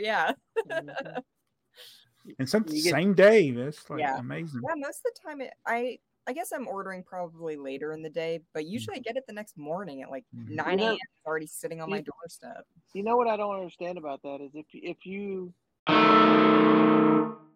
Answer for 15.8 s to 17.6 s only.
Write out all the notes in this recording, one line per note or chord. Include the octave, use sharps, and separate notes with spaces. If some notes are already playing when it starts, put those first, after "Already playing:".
D#3 A3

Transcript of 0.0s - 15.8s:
Yeah. Mhm. and some get- same day. That's like Yeah. amazing. Yeah. Most of the time, it, I I guess I'm ordering probably later in the day, but usually I get it the next morning at like Mhm. nine You know- a.m. It's already sitting on my doorstep. You know what I don't understand about that is if if you